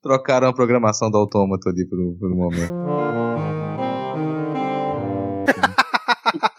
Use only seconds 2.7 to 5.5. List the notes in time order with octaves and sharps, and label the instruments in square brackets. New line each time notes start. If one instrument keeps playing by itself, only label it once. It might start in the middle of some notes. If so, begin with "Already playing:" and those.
Already playing: [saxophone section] F3
[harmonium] D3
[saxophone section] A#3 F4
[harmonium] A#2
[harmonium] G#2 [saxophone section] D#3
[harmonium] G#2
[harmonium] A#2 [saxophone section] G3 C4
[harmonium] C3
[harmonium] D3 [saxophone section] D#3
[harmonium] C3
D3
[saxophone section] G3 C4
[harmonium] F2
[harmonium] G2 [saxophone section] A#2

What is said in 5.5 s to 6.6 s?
Né?